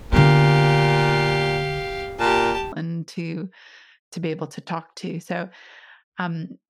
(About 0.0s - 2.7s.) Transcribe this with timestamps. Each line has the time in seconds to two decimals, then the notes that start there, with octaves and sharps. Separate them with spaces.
0.12 A#2 D3 B3 G4 F5
2.20 A#2 G4 A5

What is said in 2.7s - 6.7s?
and to to be able to talk to. So um,